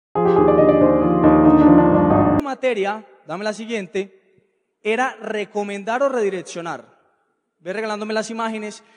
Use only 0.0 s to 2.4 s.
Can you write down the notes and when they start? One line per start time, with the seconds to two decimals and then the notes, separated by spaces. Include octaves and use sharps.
0.15 F3 G#4
0.25 G4
0.36 D#2 G#4
0.48 D5
0.58 D3 D#5
0.69 D5
0.81 D#2 C5
1.02 F3 F4
1.23 D#2 D#4
1.45 D3 D#4
1.61 D4
1.67 F3
1.78 D4
1.89 G2
1.94 D4
2.10 G#1 D#4